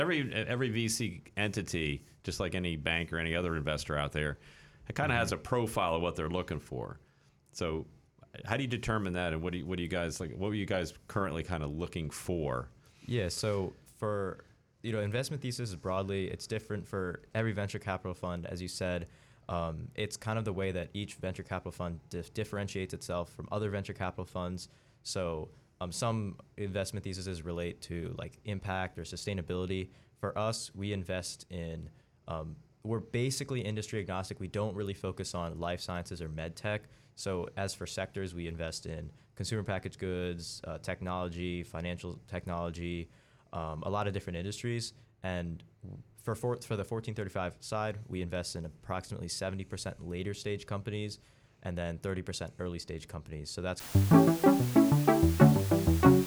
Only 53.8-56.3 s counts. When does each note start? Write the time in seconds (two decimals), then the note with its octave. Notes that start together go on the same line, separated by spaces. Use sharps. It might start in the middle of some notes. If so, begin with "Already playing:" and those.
53.95 G2
54.11 E3 A3 C#4 G4
54.27 E3
54.44 G3 C#4 G4
54.60 B2
54.76 A3 C#4 E4
54.92 D3
55.08 A3 E4 G4
55.23 E2
55.40 D3 A3 C#4 F#4
55.56 G2
55.71 E3 G3
55.87 E2
56.03 C#3 F#3 C#4 F#4